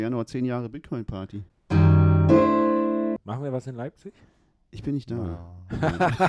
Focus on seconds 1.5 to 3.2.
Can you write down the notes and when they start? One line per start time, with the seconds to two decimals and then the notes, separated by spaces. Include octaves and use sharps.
1.70 F#2 D#3 F#3 G3
2.29 A3 D4 E4 C5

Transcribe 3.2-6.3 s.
Machen wir was in Leipzig? Ich bin nicht da. Ja.